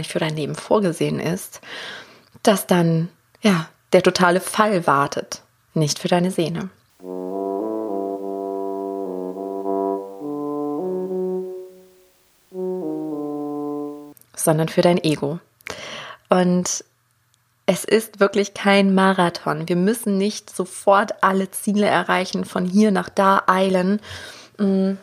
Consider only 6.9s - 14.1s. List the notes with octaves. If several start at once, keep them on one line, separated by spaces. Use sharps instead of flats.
F#2
G2
A2
G2
G2
F#2
G2
G2
D3
F#3
F#3
F#3
D#3
D3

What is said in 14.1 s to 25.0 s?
sondern für dein Ego. Und es ist wirklich kein Marathon. Wir müssen nicht sofort alle Ziele erreichen, von hier nach da eilen. Mm.